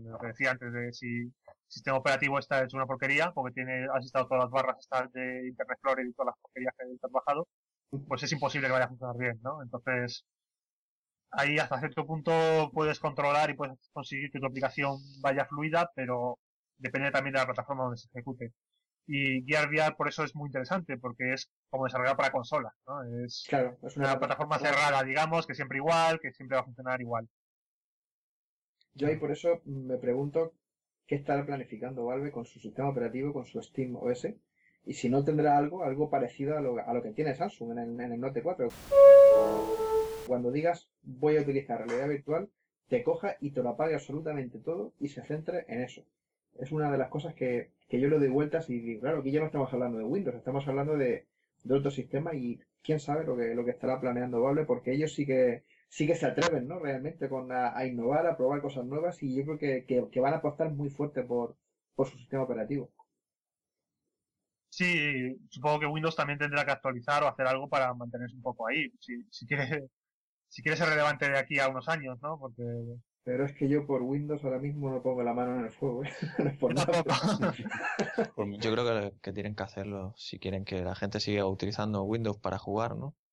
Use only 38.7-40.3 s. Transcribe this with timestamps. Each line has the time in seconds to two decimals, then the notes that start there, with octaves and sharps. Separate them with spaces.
38.91 C#5
39.28 G#2 E3 G#3 A4
39.66 A4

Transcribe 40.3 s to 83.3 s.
Cuando digas voy a utilizar realidad virtual, te coja y te lo apague absolutamente todo y se centre en eso. Es una de las cosas que, que yo le doy vueltas y digo, claro, aquí ya no estamos hablando de Windows, estamos hablando de, de otro sistema y quién sabe lo que, lo que estará planeando Valve, porque ellos sí que, sí que se atreven, ¿no? Realmente con a, innovar, a probar cosas nuevas y yo creo que, que, van a apostar muy fuerte por, por su sistema operativo. Sí, supongo que Windows también tendrá que actualizar o hacer algo para mantenerse un poco ahí. Si, si quiere, si quiere ser relevante de aquí a unos años, ¿no? Porque pero es que yo por Windows ahora mismo no pongo la mano en el fuego, ¿eh? no por nada. yo creo que, que, tienen que hacerlo si quieren que la gente siga utilizando Windows para jugar, ¿no?